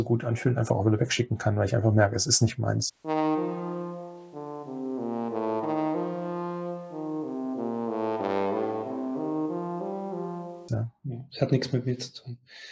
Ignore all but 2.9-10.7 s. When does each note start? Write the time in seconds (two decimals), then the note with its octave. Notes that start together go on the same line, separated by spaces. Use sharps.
3.06 D#3
3.37 F3
4.33 D3
4.66 C3
4.98 A#2
5.31 A2
5.63 D#3
5.95 F3
6.91 D#3
7.23 C3
7.56 A#2
7.88 A2
8.20 G2
8.52 A2
8.85 C3
9.16 D#3
9.49 F3
9.81 G3
10.13 F3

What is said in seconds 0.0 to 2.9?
gut anfühlen, einfach auch wieder wegschicken kann, weil ich einfach merke, es ist nicht meins.